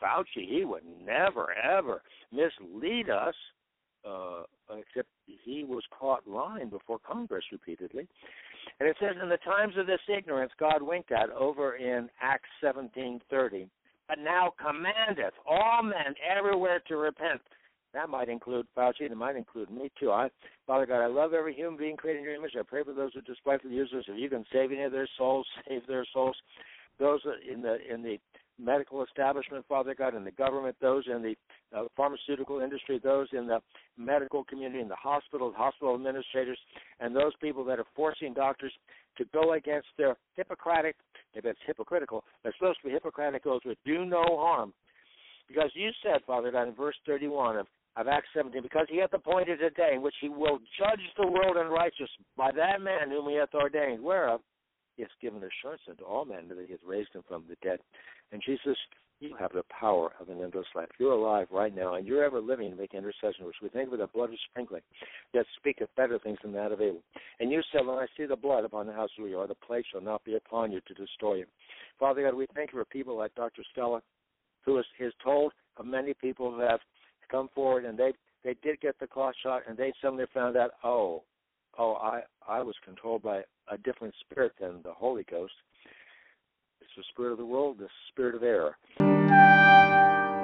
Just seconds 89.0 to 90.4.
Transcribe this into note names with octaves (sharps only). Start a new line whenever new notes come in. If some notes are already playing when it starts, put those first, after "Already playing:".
Already playing: D#3 G3 D4
G5